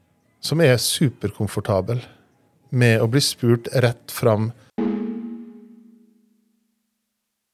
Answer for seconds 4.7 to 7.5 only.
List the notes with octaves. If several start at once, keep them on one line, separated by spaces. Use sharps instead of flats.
G#3 A#3 B3 E4 G#4 A4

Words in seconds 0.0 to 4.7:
som er superkomfortable med å bli spurt rett fram,